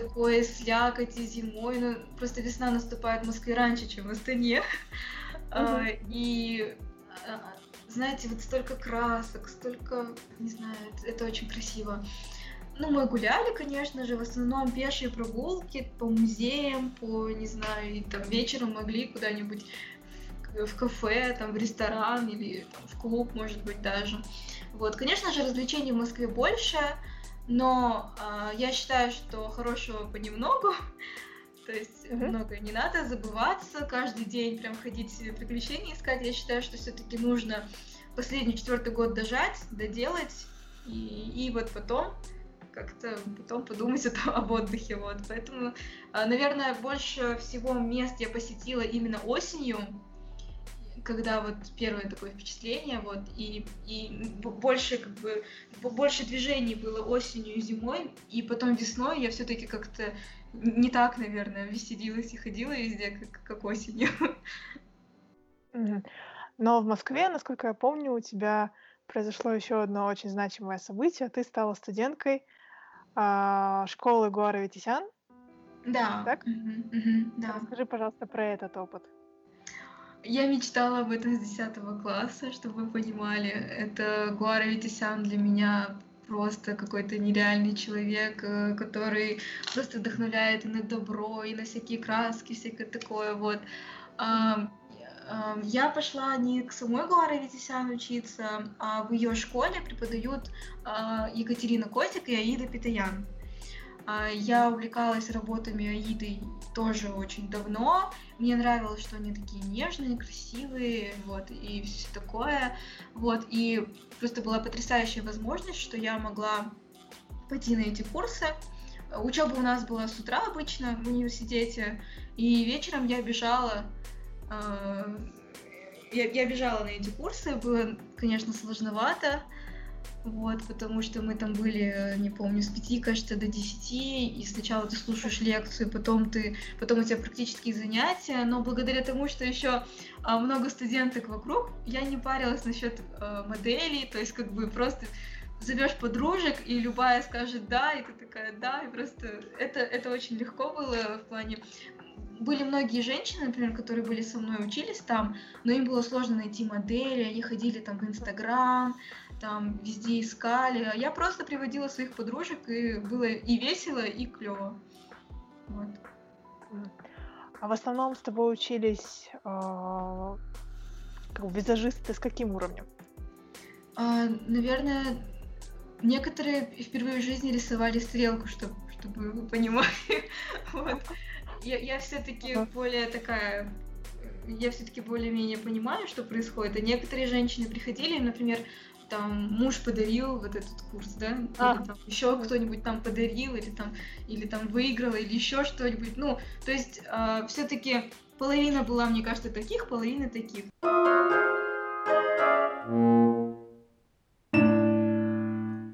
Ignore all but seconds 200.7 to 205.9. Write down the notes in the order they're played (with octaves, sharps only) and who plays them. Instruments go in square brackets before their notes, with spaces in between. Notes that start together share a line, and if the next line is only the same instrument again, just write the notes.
[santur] F4 E5 D#6
F#4 C#5 F5 C6
G#4 C5 F5
G#4 C5 D#5
C#4 D5 E5 F5
[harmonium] A#2
[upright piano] A2 D4 E7